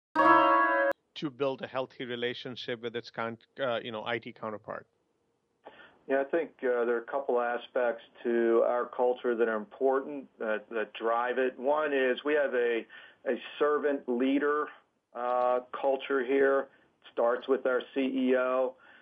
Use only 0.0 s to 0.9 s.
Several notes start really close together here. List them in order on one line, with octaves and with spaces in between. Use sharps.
D#4 C#5 F5 E4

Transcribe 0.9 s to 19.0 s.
to build a healthy relationship with its uh, you know IT counterpart? Yeah, I think uh, there are a couple aspects to our culture that are important that, that drive it. One is we have a a servant leader uh, culture here. It starts with our CEO,